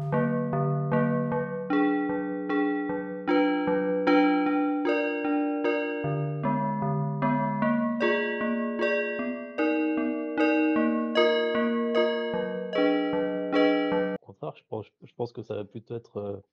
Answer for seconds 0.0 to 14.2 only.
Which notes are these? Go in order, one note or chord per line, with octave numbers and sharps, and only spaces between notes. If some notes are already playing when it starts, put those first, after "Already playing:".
Already playing: D3
F#3 A#3
D3
F#3 A#3
F#3
D4 G#4
F#3
D4 G#4
F#3
D4 F4 B4
F#3
D4 F4 B4
D4
F4 A#4 D5
D4
F4 A#4 D5
D3
G#3 B3
D3
G#3 B3
A#3
F4 G#4 D5
A#3
F4 G#4 D5
B3
D#4 A#4 D5
B3
D#4 A#4 D5
A#3
F4 A#4 D#5
A#3
F4 A#4 D#5
F#3
D4 G#4 B4 D#5
F#3
D4 G#4 B4 D#5
F#3